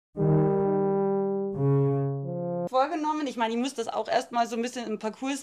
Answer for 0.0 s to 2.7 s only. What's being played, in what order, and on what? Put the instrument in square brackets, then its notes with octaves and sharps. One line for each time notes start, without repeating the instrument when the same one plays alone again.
[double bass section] D#3 [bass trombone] G3
[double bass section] C#3
[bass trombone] F3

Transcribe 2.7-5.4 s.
vorgenommen. Ich meine, ich muss das auch erstmal so ein bisschen im Parcours,